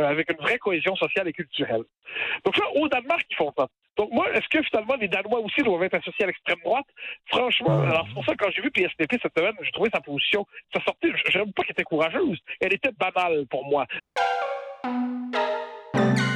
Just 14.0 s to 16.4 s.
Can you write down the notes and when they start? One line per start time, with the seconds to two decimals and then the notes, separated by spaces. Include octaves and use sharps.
14.16 B4 F5 G5
14.42 C#5
14.84 B3
15.33 G#4 A#4 D#5 A5 A#5
15.94 C3 G3 A3 B3 A6
16.16 C6 F6 F#6 A#6 C7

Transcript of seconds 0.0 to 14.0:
avec une vraie cohésion sociale et culturelle. Donc là, au Danemark, ils font ça. Donc moi, est-ce que finalement les Danois aussi doivent être associés à l'extrême droite? Franchement, alors c'est pour ça que quand j'ai vu PSDP cette semaine, j'ai trouvé sa position, sa sortie, je n'aime pas qu'elle était courageuse, elle était banale pour moi.